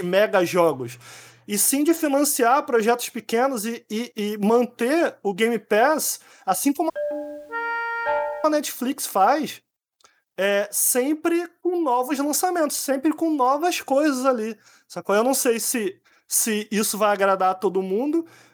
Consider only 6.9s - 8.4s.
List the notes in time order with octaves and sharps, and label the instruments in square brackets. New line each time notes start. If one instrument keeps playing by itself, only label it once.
[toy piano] D5
D4
[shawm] A#4
[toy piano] D5 G#5 A5